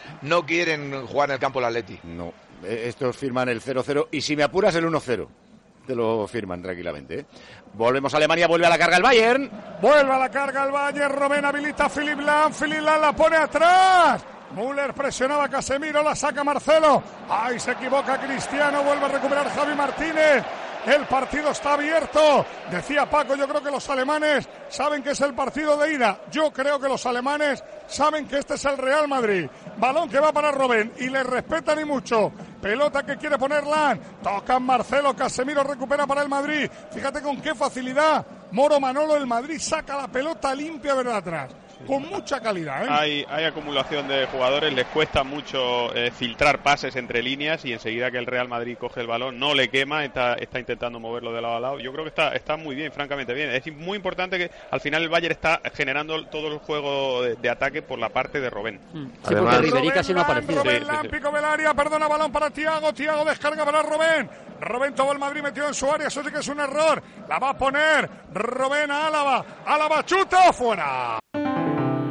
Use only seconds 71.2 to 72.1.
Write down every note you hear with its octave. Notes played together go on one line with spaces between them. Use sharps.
D4
C4
E3
D3
C3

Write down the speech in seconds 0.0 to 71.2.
no quieren jugar en el campo el Atleti. No, eh, estos firman el 0-0 y si me apuras el 1-0. Te lo firman tranquilamente. ¿eh? Volvemos a Alemania, vuelve a la carga el Bayern. Vuelve a la carga el Bayern. Robén habilita a Philip Lam. Philip Lam la pone atrás. Müller presionaba a Casemiro, la saca Marcelo. Ay, se equivoca Cristiano, vuelve a recuperar Javi Martínez. El partido está abierto. Decía Paco, yo creo que los alemanes saben que es el partido de ida. Yo creo que los alemanes saben que este es el Real Madrid. Balón que va para Robén y le respetan y mucho. Pelota que quiere poner Lan. Tocan Marcelo, Casemiro recupera para el Madrid. Fíjate con qué facilidad. Moro Manolo, el Madrid saca la pelota limpia verdad atrás. Con mucha calidad, ¿eh? Hay, hay acumulación de jugadores, les cuesta mucho eh, filtrar pases entre líneas y enseguida que el Real Madrid coge el balón no le quema, está, está intentando moverlo de lado a lado. Yo creo que está, está muy bien, francamente bien. Es muy importante que al final el Bayern está generando todo el juego de, de ataque por la parte de Robén. Sí, porque Ribery casi no ha aparecido. Robén Sí, sí, Lan, sí. pico del área, perdona, balón para Tiago, Tiago descarga para Robén. Robén todo el Madrid metido en su área, eso sí que es un error. La va a poner Robén a Álava, Álava chuta fuera.